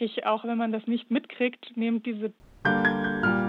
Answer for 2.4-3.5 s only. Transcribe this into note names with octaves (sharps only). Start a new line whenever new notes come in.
D3 G3 A#3 G6
G#6
G6
A#2 G3 A#3 F6